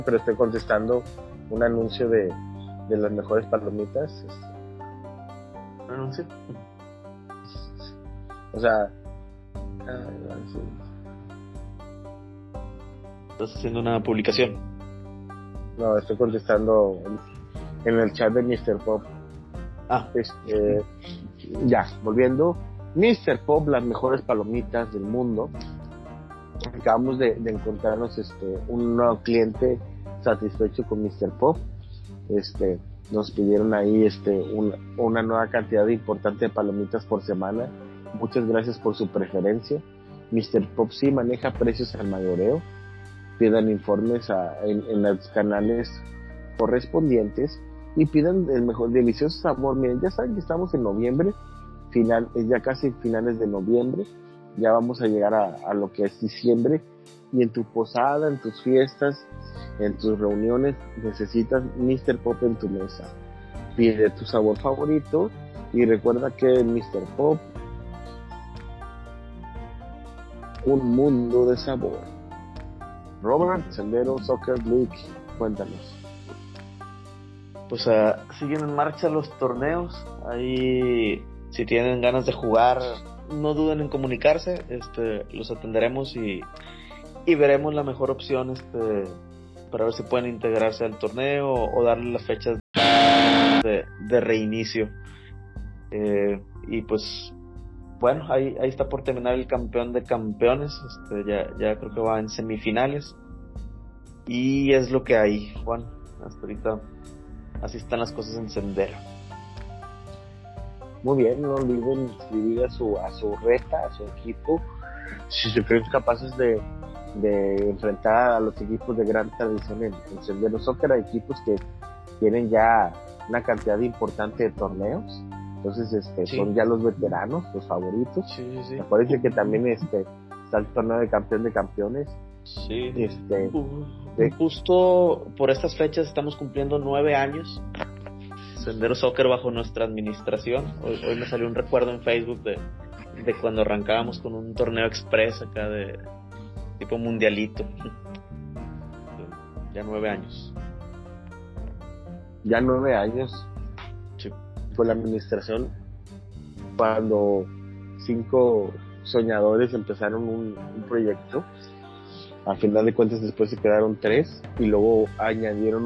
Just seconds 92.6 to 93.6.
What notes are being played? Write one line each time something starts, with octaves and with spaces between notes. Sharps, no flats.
A3 C#4 A#4 D5 F5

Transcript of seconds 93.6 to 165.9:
de, reinicio. Eh, y pues, bueno, ahí, ahí está por terminar el campeón de campeones. Este, ya, ya creo que va en semifinales. Y es lo que hay, Juan. Hasta ahorita así están las cosas en Sendero. Muy bien, no olviden inscribir a su, a su reta, a su equipo. Si se creen capaces de, de enfrentar a los equipos de gran tradición en, en Sendero Soccer, a equipos que tienen ya una cantidad importante de torneos. Entonces, este, son ya los veteranos, los favoritos. Me parece que también este, está el torneo de campeón de campeones. Sí. Este, Justo por estas fechas estamos cumpliendo nueve años. Sendero Soccer bajo nuestra administración. Hoy, hoy me salió un recuerdo en Facebook de, de cuando arrancábamos con un torneo express acá de, tipo mundialito. Ya nueve años. Ya nueve años. Sí. Fue la administración cuando cinco soñadores empezaron un, proyecto. A final de cuentas después se quedaron tres y luego añadieron